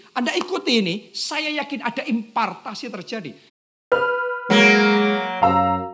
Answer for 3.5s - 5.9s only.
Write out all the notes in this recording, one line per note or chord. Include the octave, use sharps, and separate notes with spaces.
B4 F6
F#3 G#3 A#3
F#2 F5 A#5 E6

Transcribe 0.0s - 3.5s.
Anda ikuti ini, saya yakin ada impartasi terjadi.